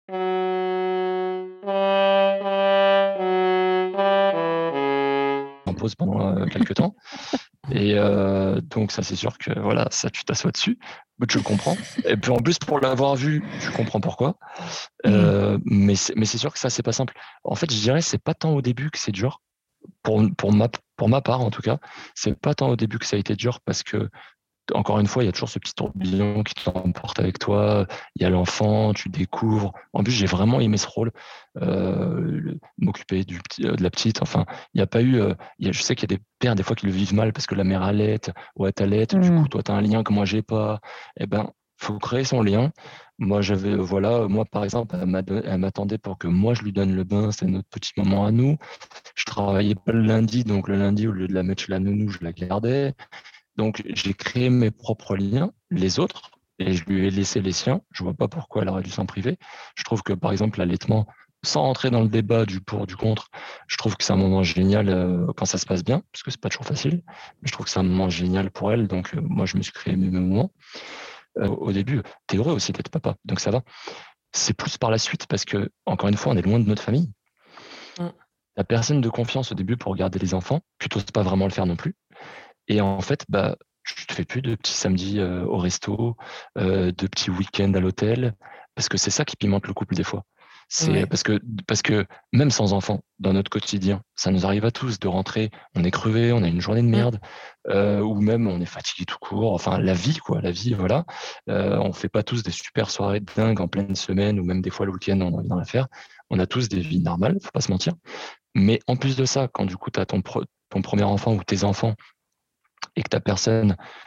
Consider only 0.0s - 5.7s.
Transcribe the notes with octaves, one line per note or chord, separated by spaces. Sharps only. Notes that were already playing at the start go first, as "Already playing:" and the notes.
F#3
G3
G3
F#3
G3
E3
C#3